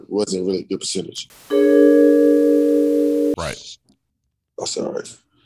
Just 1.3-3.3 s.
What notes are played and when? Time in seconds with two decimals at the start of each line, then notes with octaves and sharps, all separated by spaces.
1.50 D4 G#4 A#4 C#5